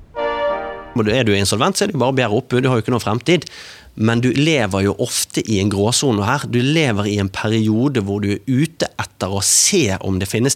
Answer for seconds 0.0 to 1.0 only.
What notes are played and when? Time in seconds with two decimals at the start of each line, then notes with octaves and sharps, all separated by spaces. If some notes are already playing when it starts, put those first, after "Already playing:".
0.15 A#3 D4 F4 A#4 D5
0.46 G3 A#3 D#4 G4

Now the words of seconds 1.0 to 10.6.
er du insolvent, så er det jo bare å oppbud, du har jo ikke noe fremtid. Men du lever jo ofte i en gråsone her. Du lever i en periode hvor du er ute etter å se om det finnes